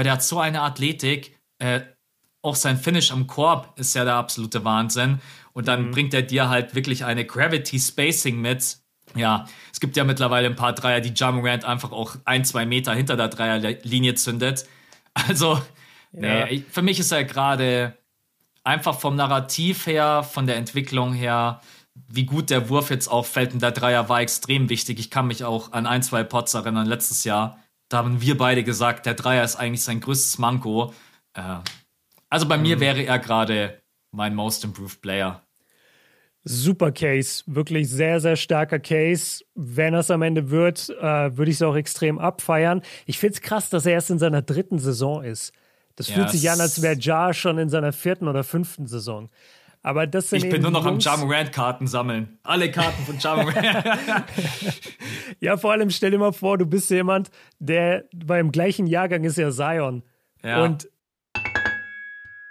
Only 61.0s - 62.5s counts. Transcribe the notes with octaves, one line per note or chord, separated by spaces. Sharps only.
E7
C#7
G#6
G#6